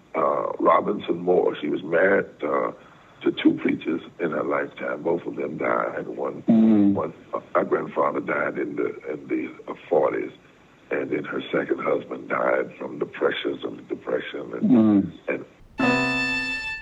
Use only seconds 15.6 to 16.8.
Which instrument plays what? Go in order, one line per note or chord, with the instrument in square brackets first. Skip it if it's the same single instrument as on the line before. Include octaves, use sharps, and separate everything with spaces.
[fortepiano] C3 B3 [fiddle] A5